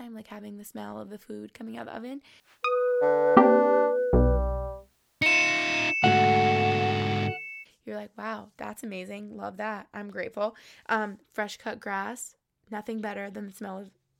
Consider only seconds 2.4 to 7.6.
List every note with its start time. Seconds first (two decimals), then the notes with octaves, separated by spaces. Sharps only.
2.64 B4 D#6
3.01 D3
3.37 A#3 C4 D4 G4
4.13 B1 G3
5.22 D#4 F4 C#7 E7
6.04 G#2 D3 A3 F#4 F#5